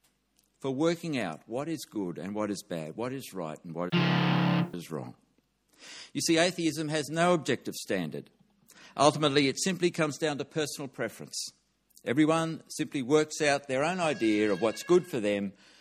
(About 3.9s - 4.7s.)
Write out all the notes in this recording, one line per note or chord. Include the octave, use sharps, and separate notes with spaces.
C#3 F3